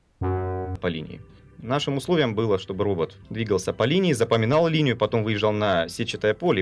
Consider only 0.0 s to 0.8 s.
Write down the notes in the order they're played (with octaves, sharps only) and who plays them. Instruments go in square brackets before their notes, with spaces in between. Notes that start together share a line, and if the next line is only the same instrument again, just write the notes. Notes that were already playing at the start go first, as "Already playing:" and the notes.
[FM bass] F#2